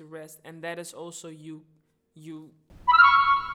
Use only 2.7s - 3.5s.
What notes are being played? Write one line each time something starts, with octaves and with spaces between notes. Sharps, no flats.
B5
E6
F6
C#6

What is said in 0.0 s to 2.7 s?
rest, and that is also you you